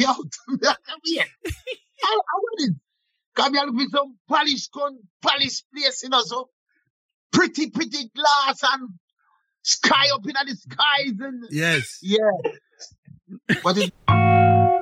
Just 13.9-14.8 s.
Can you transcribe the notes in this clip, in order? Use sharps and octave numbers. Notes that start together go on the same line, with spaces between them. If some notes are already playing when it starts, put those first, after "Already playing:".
G#2 E3 A3 F#4 F5 C#6